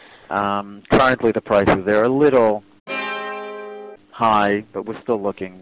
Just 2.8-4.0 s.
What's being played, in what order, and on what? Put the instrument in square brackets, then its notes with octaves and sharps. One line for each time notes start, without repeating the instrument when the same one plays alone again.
[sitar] G#3 C4 G4